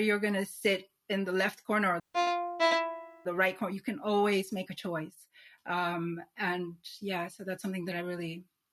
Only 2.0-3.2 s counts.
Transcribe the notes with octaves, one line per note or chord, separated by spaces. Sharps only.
F4
E4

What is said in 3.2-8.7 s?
the right corner. You can always make a choice. Um, and yeah, so that's something that I really